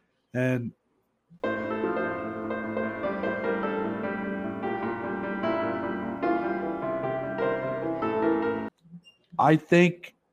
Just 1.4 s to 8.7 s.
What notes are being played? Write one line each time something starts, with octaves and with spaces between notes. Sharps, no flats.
A2 C5
A2
A4
F3
C5
A2
A2
A2
C5
A2
C5
A2
G3 D5
A2 C5
G3 A#4
G3 A4
A2
G3
G3
A2
A#2 G4
A#2
G3
G3
A#2 E4
A#2
G3
A#2
E3 F4
G3
E3
C3
C3 G4
G3
A#4
C3 C5
C3
E3
A2 A4
E3 A#4
A2 A#4